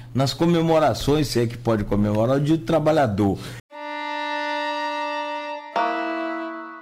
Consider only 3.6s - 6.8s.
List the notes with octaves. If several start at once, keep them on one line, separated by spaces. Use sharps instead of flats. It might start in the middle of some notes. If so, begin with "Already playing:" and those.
D4 A#5
A#3 E4 C#6 D#6 F#6